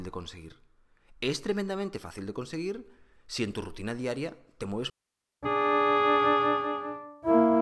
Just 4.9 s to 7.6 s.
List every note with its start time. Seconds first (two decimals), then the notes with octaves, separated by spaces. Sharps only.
5.45 D4 G#4
7.25 A#3 E4